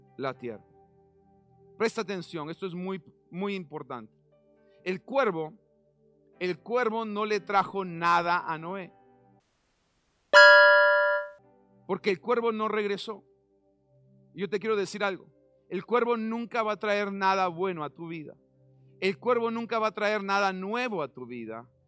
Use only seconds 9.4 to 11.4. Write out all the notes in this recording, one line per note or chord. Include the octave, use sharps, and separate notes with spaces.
D5 B5 F6 G#6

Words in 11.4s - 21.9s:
porque el cuervo no regresó. Yo te quiero decir algo. El cuervo nunca va a traer nada bueno a tu vida. El cuervo nunca va a traer nada nuevo a tu vida.